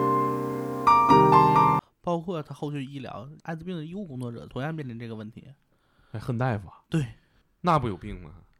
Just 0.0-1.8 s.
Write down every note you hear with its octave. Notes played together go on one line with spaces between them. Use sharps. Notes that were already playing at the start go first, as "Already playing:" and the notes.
Already playing: C3 G3 A#3 D4 C6
A#5 D6
C3 D#3 G3 A#5 D6
A5 C6
A#5 D6